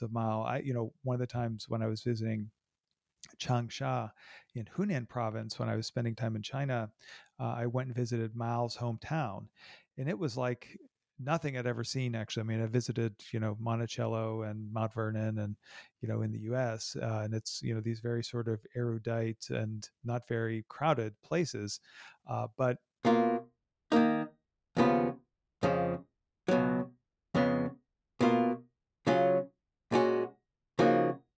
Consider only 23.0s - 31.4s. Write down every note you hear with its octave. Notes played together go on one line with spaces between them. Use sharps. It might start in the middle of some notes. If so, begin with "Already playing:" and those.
B2 A#3 F4
D#3 A#3 D#4
D#2 C#3 F3 B3 F4
F2 C#3 F3 G#3
C#2 B2 F#3
F2 C#3 G#3 B3
B2 A#3 F4
C#3 F#3 C#4 F4
A#2 G#3 C#4 F#4
C#3 F3 A#3 D#4 F#4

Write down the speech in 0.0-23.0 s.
of Mao. I, you know, one of the times when I was visiting Changsha in Hunan province, when I was spending time in China, uh, I went and visited Mao's hometown, and it was like nothing I'd ever seen actually. I mean, I visited, you know, Monticello and Mount Vernon and, you know, in the US. Uh, and it's, you know, these very sort of erudite and not very crowded places. Uh, but